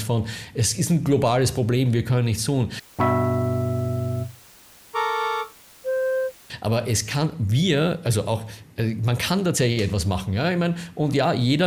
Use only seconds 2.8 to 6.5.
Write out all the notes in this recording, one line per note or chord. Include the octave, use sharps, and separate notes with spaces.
G2 B2 E5
A4 A#4 A#5 C#6 D6
C5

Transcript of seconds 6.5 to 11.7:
Aber es kann, wir, also auch, äh, man kann tatsächlich etwas machen. Ja? Ich meine, und ja, jeder